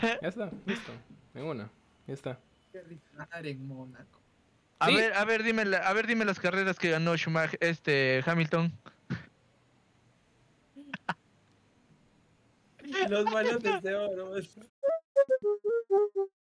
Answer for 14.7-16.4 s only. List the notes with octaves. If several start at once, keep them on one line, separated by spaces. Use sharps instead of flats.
C#5
E5
C#5
C5
G#4
G#4
A#4
G4
G#4
G4